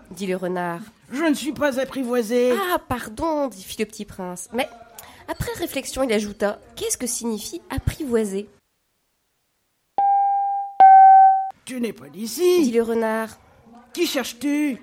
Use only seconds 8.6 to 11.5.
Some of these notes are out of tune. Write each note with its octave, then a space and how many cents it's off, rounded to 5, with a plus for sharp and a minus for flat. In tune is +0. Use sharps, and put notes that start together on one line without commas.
G5 +30
G5 -30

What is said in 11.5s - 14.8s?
Tu n'es pas dit d'ici. le renard. Qui cherches-tu?